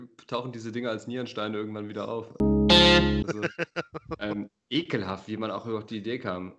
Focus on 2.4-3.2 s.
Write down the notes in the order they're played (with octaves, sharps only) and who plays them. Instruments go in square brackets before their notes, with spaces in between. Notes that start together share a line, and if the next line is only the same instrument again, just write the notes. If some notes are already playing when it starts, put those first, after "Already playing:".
Already playing: [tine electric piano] C#2 C#3 G#3 D#4 G#4
[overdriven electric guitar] F3